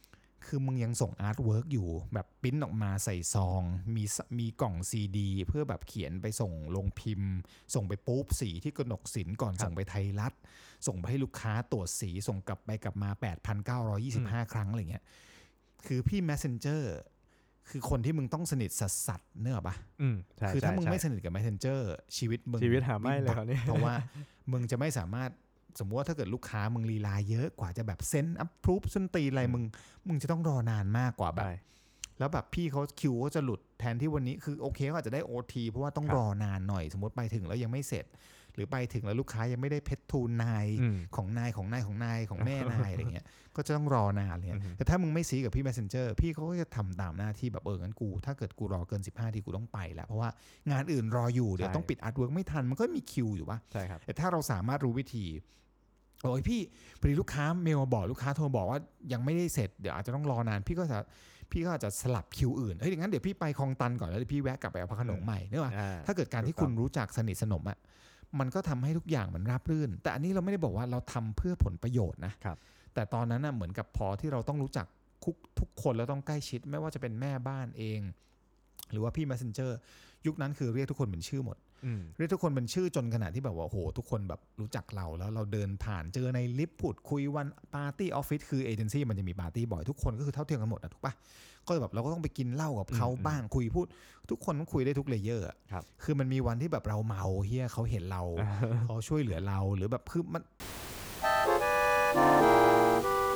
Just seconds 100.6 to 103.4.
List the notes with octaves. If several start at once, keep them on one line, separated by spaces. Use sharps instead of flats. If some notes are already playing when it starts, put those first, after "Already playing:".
D#5 E5 G5 A5
F4 G#4 A4 C5 C#5
B4 D5 G#5
D3 C4 D#4 F4 D5
A#2 A#3 E4 G#4 A#4 G5
G4 B4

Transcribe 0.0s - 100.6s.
คือมึงยังส่ง artwork อยู่แบบปริ้นออกมาใส่ซอง มีสมีกล่องซีดี เพื่อแบบเขียนไปส่งลงพิมพ์ส่งไปปุ๊บสีที่กนกสินก่อนส่งไปไทยรัฐส่งไปให้ลูกค้าตรวจสีส่งกลับไปกลับมา 8,925 ครั้งอะไรเงี้ย คือพี่ messenger คือคนที่มึงต้องสนิทสัสสัสๆเนกอะปะอืมใช่คือถ้าใช่มึงใช่ไม่สนิทกับ messenger ชีวิตมึงชีวิตหาไม่เลยคราวนี้เพราะว่ามึงจะไม่สามารถสมมติว่าถ้าเกิดลูกค้ามึงลีลาเยอะกว่าจะแบบเซ็นอัพพรูฟส้นตีนอะไรมึงมึงจะต้องรอนานมากกว่าแบบใช่แล้วแบบพี่เขาคิวเขาจะหลุดแทนที่วันนี้คือโอเคเขาอาจจะได้โอทีเพราะว่าต้องครับรอนานหน่อย สมมติไปถึงแล้วยังไม่เสร็จ หรือไปถึงแล้วลูกค้ายังไม่ได้เพชรทูนนายอืมของนายของนายของนายของแม่นายอะไรเงี้ยก็จะต้องรอนานเลยอือฮึแต่ถ้ามึงไม่ซี้กับพี่ messenger พี่เขาก็จะทำตามหน้าที่แบบเอองั้นกู ถ้าเกิดกูรอเกิน 15ทีกูต้องไปแล้วเพราะว่า งานอื่นรออยู่เดี๋ยวใช่ต้องปิด artwork ไม่ทันมันก็มีคิวอยู่ปะใช่ครับแต่ถ้าเราสามารถรู้วิธี โอ้ยพี่พอดีลูกค้าเมลมาบอกลูกค้าโทรมาบอกว่ายังไม่ได้เสร็จเดี๋ยวอาจจะต้องรอนาน พี่ก็จะพี่ก็อาจจะสลับคิวอื่นเฮ้ยงั้นเดี๋ยวพี่ไปคลองตันก่อนแล้วเดี๋ยวพี่แวะกลับไปเอาพระโขนงใหม่เนกอะอ่ถ้าเกิดการที่ถูกต้คุองณรู้จักสนิทสนมอะมันก็ทำให้ทุกอย่างมันราบรื่น แต่อันนี้เราไม่ได้บอกว่าเราทำเพื่อผลประโยชน์นะครับแต่ตอนนั้นน่ะเหมือนกับพอที่เราต้องรู้จักคุกทุกคนแล้วต้องใกล้ชิด ไม่ว่าจะเป็นแม่บ้านเอง หรือว่าพี่ messenger ยุคนั้นคือเรียกทุกคนเป็นชื่อหมดอืมเรียกทุกคนเป็นชื่อจนขนาดที่แบบว่าโอ้โหทุกคนแบบรู้จักเราแล้วเราเดินผ่านเจอในลิฟต์พูดคุยวันปาร์ตี้ออฟฟิศคือเอเจนซี่มันจะมีปาร์ตี้บ่อยทุกคนก็คือเท่าเทียมกันหมดนะถูกปะก็แบบเราก็ต้องไปกินเหล้ากับเขาอืมบ้างคุยพูด ทุกคนต้องคุยได้ทุก layer อะครับคือมันมีวันที่แบบเราเมาเหี้ยเขาเห็นเรา เขาช่วยเหลือเราหรือแบบคือมัน